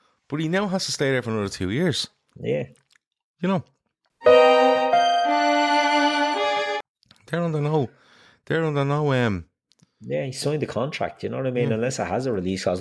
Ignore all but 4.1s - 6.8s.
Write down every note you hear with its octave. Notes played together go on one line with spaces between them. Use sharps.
C4 B4 D#5 G5 A#5
F5 G6
D4 F#6
G#4 D5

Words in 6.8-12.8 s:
they're under no, they're under no um, yeah, he signed the contract. You know what I mean? Yeah. Unless it has a release clause.